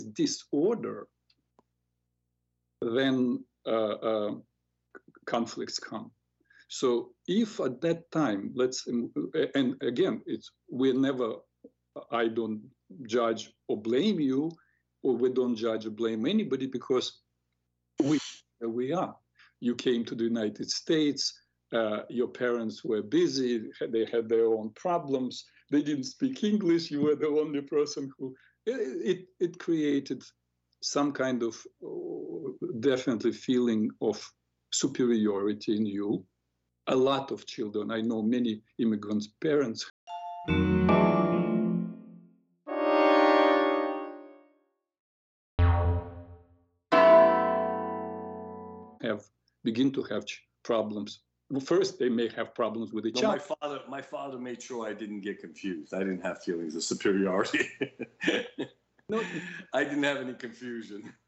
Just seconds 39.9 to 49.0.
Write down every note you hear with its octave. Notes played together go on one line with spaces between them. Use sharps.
F5 A5
F2 D#3 F#3 A3 C4 F#4
E3 G#3 C4 D4 F4 D6
F3 A3
D4 D#4 F4 G4 C#5 D#5
F2
F#2 A3 B3 E4 G4